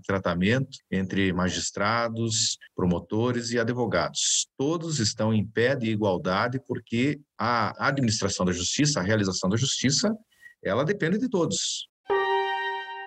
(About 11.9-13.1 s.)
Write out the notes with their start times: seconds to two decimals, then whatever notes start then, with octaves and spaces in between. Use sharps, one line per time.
12.10 G4 G5 A#5